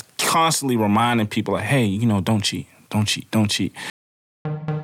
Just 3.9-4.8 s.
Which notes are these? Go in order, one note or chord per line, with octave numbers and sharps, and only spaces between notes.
D#3
D#3